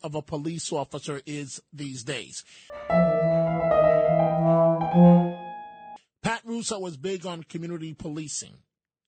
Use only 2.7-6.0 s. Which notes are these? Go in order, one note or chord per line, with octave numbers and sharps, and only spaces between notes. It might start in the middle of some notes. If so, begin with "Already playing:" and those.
Already playing: D5
F3 E5
D#3
E3
F5
E5
D#3 D#5
E5
D#3
E3 F5
G5
E3
G5
F3 G#5